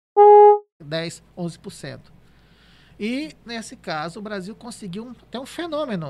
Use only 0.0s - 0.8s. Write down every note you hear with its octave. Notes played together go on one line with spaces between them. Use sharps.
G#4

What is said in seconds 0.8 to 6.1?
10%, 11%. E, nesse caso, o Brasil conseguiu até um fenômeno.